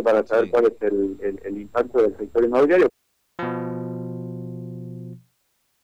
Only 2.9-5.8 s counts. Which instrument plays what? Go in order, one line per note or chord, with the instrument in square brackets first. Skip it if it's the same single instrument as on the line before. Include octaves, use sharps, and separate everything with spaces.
[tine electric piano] B2 F3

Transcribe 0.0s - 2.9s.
para saber cuál es el, el, impacto del sector inmobiliario,